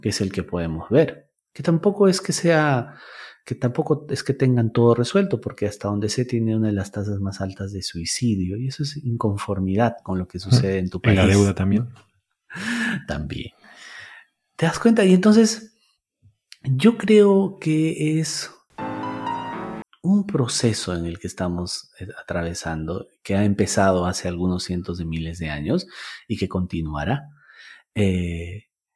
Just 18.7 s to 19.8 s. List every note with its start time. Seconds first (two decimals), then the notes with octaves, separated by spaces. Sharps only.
18.78 A#1 G#2 D#3 G#3 C4 A5
19.03 B5
19.27 A#5
19.51 A1 A2 F#3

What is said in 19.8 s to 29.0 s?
un proceso en el que estamos eh, atravesando, que ha empezado hace algunos cientos de miles de años y que continuará. Eh,